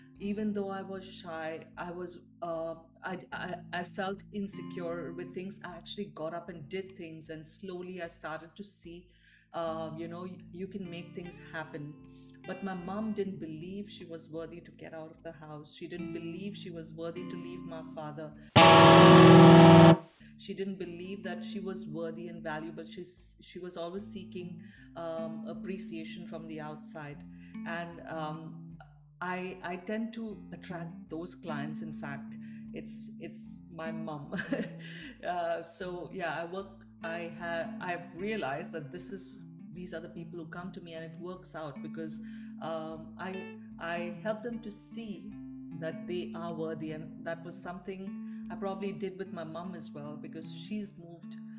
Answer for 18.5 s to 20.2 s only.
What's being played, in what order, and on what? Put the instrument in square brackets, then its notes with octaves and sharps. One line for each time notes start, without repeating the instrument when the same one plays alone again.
[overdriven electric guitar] E3 F#3